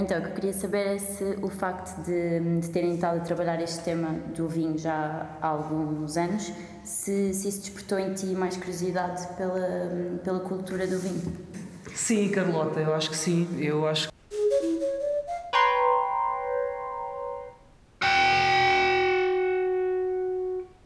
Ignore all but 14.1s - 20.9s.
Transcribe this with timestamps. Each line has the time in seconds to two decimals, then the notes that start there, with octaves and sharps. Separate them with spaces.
14.32 G#4
14.50 C#5
14.62 E4
14.81 C#5
15.00 D5
15.27 F5
15.53 B4 C#5 G5 A#5 C6
18.02 F#4 G5